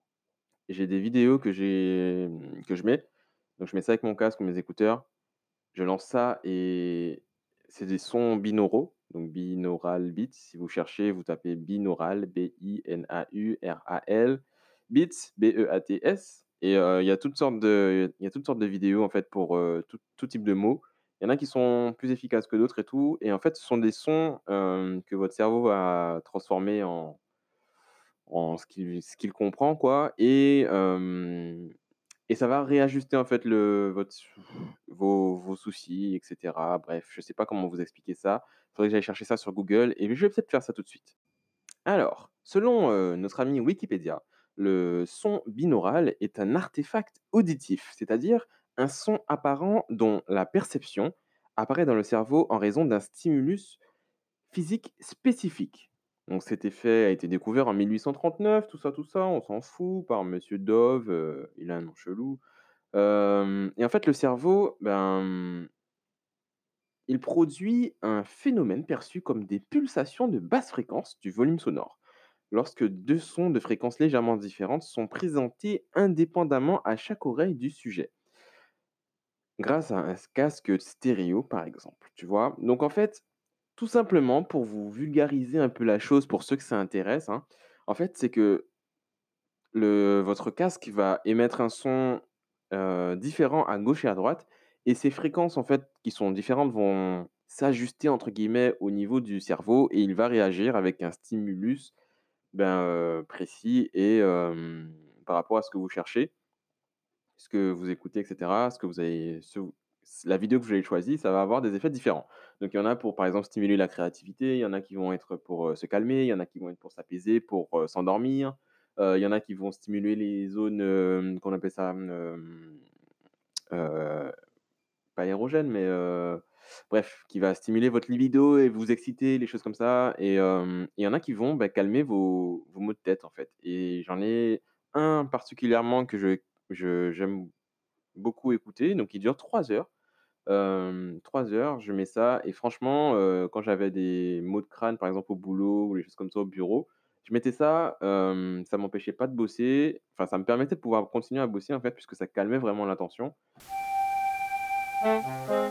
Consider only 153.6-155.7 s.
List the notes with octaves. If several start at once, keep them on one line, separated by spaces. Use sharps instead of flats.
G5
A3
C3
G#3 C4